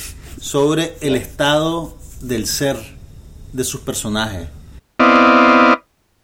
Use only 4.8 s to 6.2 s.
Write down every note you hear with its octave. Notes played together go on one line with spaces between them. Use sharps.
B3 C4 E4 D5 D#5 F5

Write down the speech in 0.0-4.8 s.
sobre el estado del ser de sus personajes